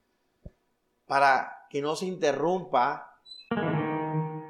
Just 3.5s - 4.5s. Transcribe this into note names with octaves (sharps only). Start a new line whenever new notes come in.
A#3
G#3
E3
D3
D#3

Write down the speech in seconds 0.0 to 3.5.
Para que no se interrumpa